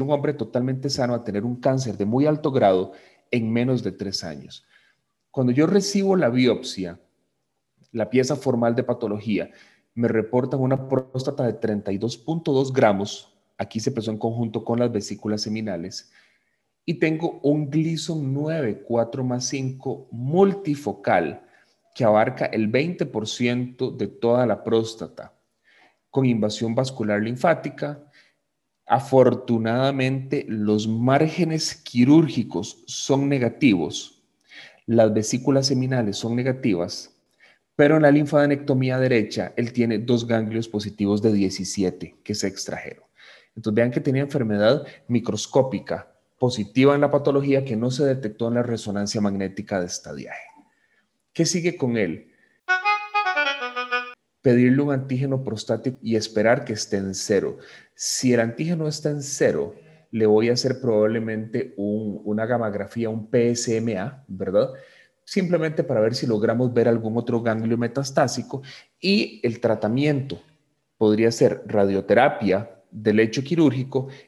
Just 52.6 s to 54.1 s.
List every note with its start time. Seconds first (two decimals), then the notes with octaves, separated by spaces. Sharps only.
52.69 F#4
52.85 G#4
53.15 G#4
53.25 F#4
53.36 D4
53.46 C#4
53.61 B3
53.76 B3
53.92 B3